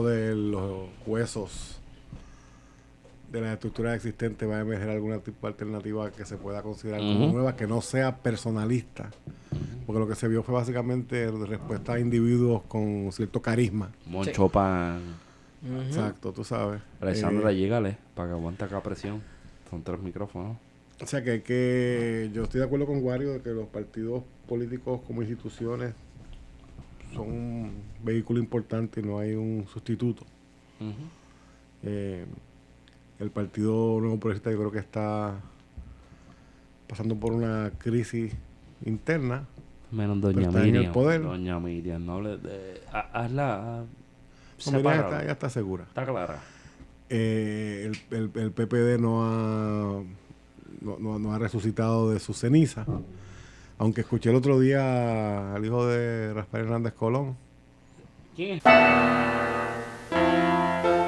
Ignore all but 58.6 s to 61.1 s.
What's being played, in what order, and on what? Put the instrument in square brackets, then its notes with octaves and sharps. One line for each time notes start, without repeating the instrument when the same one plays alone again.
[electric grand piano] D#2 B3 [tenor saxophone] A#2 [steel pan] E5 F#5 A5
[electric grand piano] F2 E4 [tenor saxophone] F3
[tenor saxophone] F3 [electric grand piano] A4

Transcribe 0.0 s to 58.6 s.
de los huesos de las estructuras existentes va a emerger alguna tipo de alternativa que se pueda considerar como nueva, que no sea personalista. Porque lo que se vio fue básicamente respuesta a individuos con cierto carisma. Moncho Pan. Exacto, tú sabes. Alexandra, Eh, llégale para que aguante acá presión. Son tres micrófonos. O sea que, que yo estoy de acuerdo con Wario de que los partidos políticos como instituciones son un vehículo importante y no hay un sustituto. Eh, el Partido Nuevo Progresista yo creo que está pasando por una crisis interna. Menos Pero Doña en el Miriam. poder. Doña Miriam, no le de, ha- hazla. No, Miriam sepárala. está, ya está segura. Está clara. Eh, el, el- el PPD no ha, no, no- no ha resucitado de su ceniza. Aunque escuché el otro día al hijo de Rafael Hernández Colón, ¿Quién